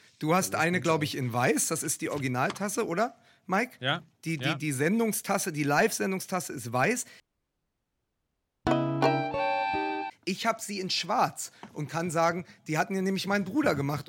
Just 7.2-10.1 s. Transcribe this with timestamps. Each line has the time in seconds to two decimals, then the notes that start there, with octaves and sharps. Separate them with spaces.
8.67 C#3 B3 E4 D#5
9.02 D4 A#4 E5 G5
9.34 C#5 G5 A5
9.74 D#4 G4